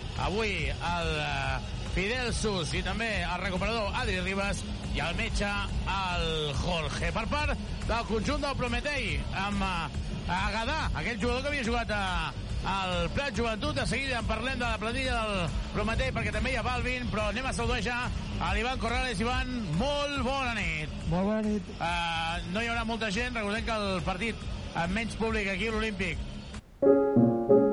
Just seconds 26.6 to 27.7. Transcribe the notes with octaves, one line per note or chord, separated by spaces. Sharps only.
C#4 G#4
A#2
G#3 C#4 G#4